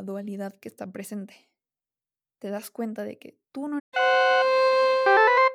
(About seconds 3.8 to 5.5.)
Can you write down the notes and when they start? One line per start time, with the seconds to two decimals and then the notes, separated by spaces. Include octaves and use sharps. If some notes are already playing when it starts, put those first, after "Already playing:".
3.96 C5 F#5
5.06 G4
5.17 A4
5.27 B4
5.37 C5